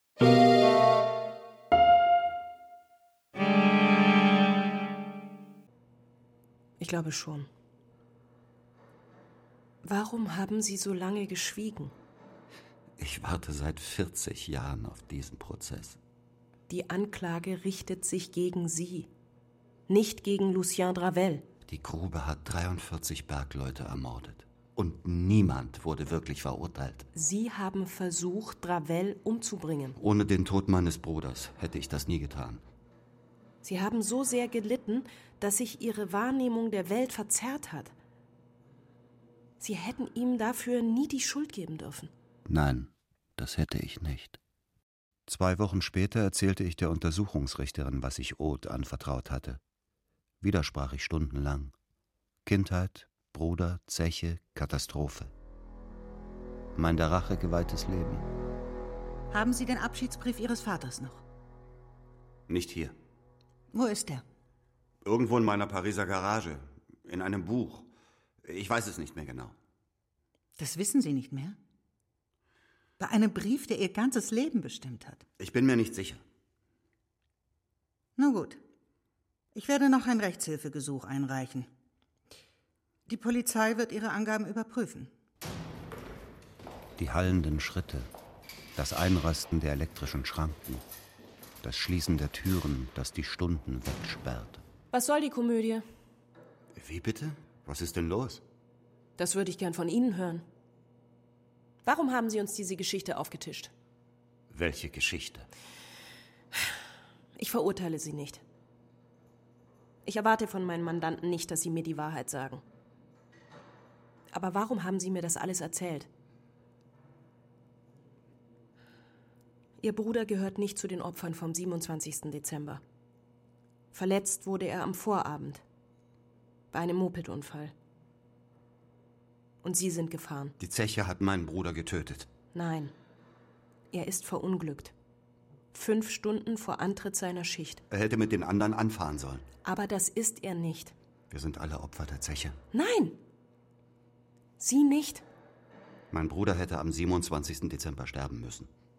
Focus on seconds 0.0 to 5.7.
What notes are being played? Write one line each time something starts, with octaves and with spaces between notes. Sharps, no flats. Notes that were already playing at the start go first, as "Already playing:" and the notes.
B2 F#4 G4 A#4 D#5 F5
A3
F5
D3 G3 G#3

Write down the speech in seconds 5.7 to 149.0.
Ich glaube schon. Warum haben Sie so lange geschwiegen? Ich warte seit 40 Jahren auf diesen Prozess. Die Anklage richtet sich gegen Sie, nicht gegen Lucien Dravel. Die Grube hat 43 Bergleute ermordet. Und niemand wurde wirklich verurteilt. Sie haben versucht, Dravel umzubringen. Ohne den Tod meines Bruders hätte ich das nie getan. Sie haben so sehr gelitten, dass sich Ihre Wahrnehmung der Welt verzerrt hat. Sie hätten ihm dafür nie die Schuld geben dürfen. Nein, das hätte ich nicht. Zwei Wochen später erzählte ich der Untersuchungsrichterin, was ich Oth anvertraut hatte. Wieder sprach ich stundenlang. Kindheit, Bruder, Zeche, Katastrophe. Mein der Rache geweihtes Leben. Haben Sie den Abschiedsbrief Ihres Vaters noch? Nicht hier. Wo ist er? Irgendwo in meiner Pariser Garage. In einem Buch. Ich weiß es nicht mehr genau. Das wissen Sie nicht mehr? Bei einem Brief, der Ihr ganzes Leben bestimmt hat. Ich bin mir nicht sicher. Na gut. Ich werde noch ein Rechtshilfegesuch einreichen. Die Polizei wird Ihre Angaben überprüfen. Die hallenden Schritte, das Einrasten der elektrischen Schranken, das Schließen der Türen, das die Stunden wegsperrt. Was soll die Komödie? Wie bitte? Was ist denn los? Das würde ich gern von Ihnen hören. Warum haben Sie uns diese Geschichte aufgetischt? Welche Geschichte? Ich verurteile Sie nicht. Ich erwarte von meinen Mandanten nicht, dass sie mir die Wahrheit sagen. Aber warum haben Sie mir das alles erzählt? Ihr Bruder gehört nicht zu den Opfern vom 27. Dezember. Verletzt wurde er am Vorabend. Bei einem Mopedunfall. Und Sie sind gefahren. Die Zeche hat meinen Bruder getötet. Nein. Er ist verunglückt. Fünf Stunden vor Antritt seiner Schicht. Er hätte mit den anderen anfahren sollen. Aber das ist er nicht. Wir sind alle Opfer der Zeche. Nein! Sie nicht? Mein Bruder hätte am 27. Dezember sterben müssen.